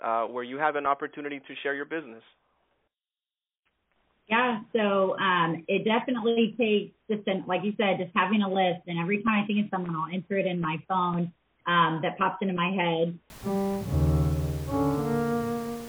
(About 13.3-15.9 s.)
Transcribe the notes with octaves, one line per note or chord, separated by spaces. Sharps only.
G3
D#2 C#3
D3 C#4
A#3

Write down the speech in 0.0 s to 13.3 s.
uh, where you have an opportunity to share your business. Yeah, so um, it definitely takes just, an, like you said, just having a list. And every time I think of someone, I'll enter it in my phone um, that pops into my head.